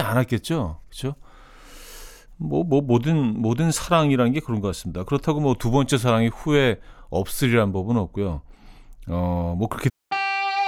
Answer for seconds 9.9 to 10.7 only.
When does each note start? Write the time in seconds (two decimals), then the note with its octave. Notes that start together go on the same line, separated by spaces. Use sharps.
10.12 G4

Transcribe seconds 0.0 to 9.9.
않았겠죠. 그죠? 뭐, 뭐, 모든, 모든 사랑이라는 게 그런 것 같습니다. 그렇다고 뭐두 번째 사랑이 후회 없으리란 법은 없고요. 어, 뭐 그렇게